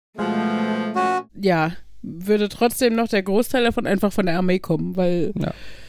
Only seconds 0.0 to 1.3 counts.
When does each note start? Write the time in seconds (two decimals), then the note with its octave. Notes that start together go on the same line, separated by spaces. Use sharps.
0.19 B2 F3 G#3 A3
0.95 A#2 F3 C#4 F#4